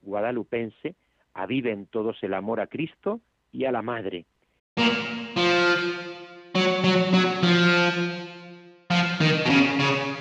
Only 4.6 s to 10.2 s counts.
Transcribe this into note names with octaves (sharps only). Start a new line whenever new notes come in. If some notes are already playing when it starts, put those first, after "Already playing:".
A#2
F3
F#3
F#3
F#3
F3
F3
D#3
B2
C#3
C#3